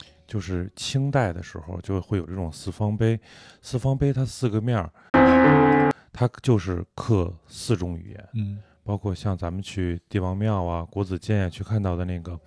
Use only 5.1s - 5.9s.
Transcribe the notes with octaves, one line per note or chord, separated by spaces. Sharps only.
E2 C4
D3